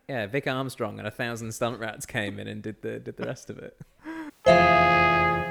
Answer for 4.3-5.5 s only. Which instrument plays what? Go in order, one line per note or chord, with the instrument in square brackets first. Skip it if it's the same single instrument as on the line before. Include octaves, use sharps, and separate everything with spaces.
[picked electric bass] F1 E2 F3 [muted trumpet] G#4 [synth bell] C5 E5 F5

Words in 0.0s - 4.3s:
Yeah, Vic Armstrong and a thousand stunt rats came in and did the did the rest of it.